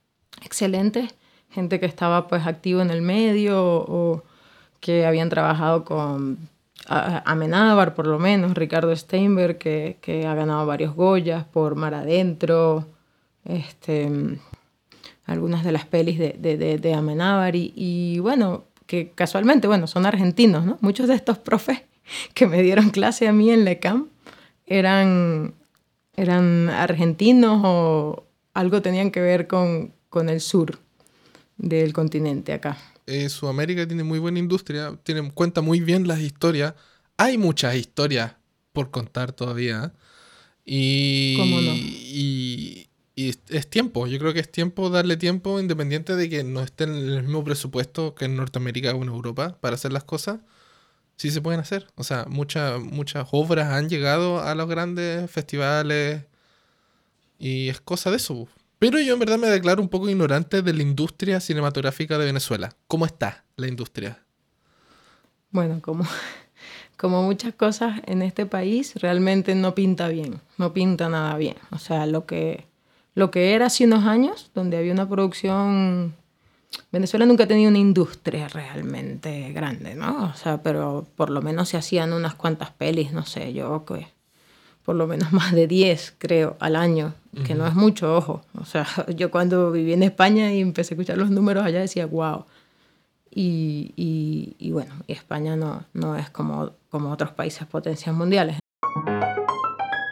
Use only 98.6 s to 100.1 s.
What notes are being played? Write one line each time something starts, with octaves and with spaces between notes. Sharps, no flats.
C#6
D#3
G#2
F#5
G#4
C6
E6
G5
G#6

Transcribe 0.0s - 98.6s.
excelentes, gente que estaba pues activo en el medio o, que habían trabajado con Amenábar por lo menos, Ricardo Steinberg que, que, ha ganado varios Goyas por Mar Adentro, este, algunas de las pelis de, de, de, Amenábar y, y bueno, que casualmente, bueno, son argentinos, ¿no? Muchos de estos profes que me dieron clase a mí en LECAM eran, eran argentinos o algo tenían que ver con, con el sur del continente acá. Eh, Sudamérica tiene muy buena industria, tiene, cuenta muy bien las historias. Hay muchas historias por contar todavía. Y, ¿Cómo no? y, y es tiempo, yo creo que es tiempo darle tiempo independiente de que no esté en el mismo presupuesto que en Norteamérica o en Europa para hacer las cosas sí se pueden hacer. O sea, muchas muchas obras han llegado a los grandes festivales y es cosa de eso. Pero yo en verdad me declaro un poco ignorante de la industria cinematográfica de Venezuela. ¿Cómo está la industria? Bueno, como, como muchas cosas en este país, realmente no pinta bien, no pinta nada bien. O sea, lo que, lo que era hace unos años, donde había una producción Venezuela nunca ha tenido una industria realmente grande, ¿no? O sea, pero por lo menos se hacían unas cuantas pelis, no sé, yo que por lo menos más de 10, creo, al año, que no es mucho, ojo. O sea, yo cuando viví en España y empecé a escuchar los números allá decía, wow. Y, y, y bueno, y España no, no es como, como otros países potencias mundiales.